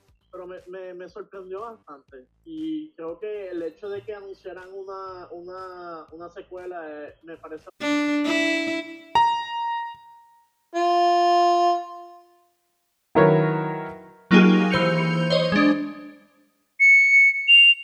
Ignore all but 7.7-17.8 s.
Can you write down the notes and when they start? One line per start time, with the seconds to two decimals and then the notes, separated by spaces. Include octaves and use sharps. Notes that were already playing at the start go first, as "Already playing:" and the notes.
7.81 D4
8.25 E4
9.15 A#5
10.75 F4
13.15 D#3 F#3 E4 A#4 B4 C#5
14.31 F#3 A#3 D#4 F4 G4 G#4
14.70 E3 C5 G6 C#7 F7
15.30 C5 C#5 D#5
15.52 G#3 D4
16.80 C#7
17.48 F7